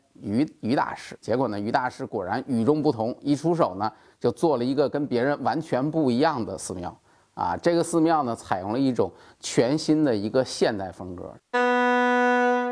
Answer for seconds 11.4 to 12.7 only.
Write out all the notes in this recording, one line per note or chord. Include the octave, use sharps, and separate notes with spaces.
B3